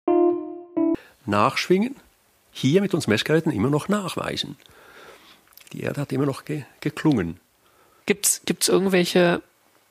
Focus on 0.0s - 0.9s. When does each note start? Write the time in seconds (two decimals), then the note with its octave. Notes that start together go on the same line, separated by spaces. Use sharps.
0.08 D#4 F4
0.77 D4 E4